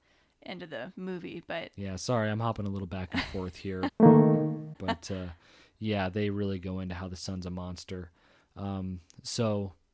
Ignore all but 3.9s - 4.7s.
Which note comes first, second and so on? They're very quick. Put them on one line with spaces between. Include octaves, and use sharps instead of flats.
A3 A#3 D#3